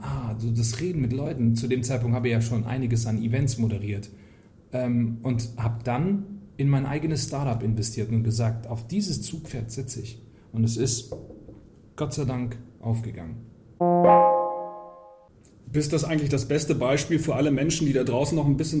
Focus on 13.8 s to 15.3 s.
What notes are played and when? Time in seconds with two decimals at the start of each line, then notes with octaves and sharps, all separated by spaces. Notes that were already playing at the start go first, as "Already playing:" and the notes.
Already playing: F3
14.04 C5 D#5 G#5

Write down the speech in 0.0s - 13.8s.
Ah, du, das Reden mit Leuten. Zu dem Zeitpunkt habe ich ja schon einiges an Events moderiert. Ähm, und habe dann in mein eigenes Startup investiert und gesagt, auf dieses Zugpferd sitze ich. Und es ist Gott sei Dank aufgegangen.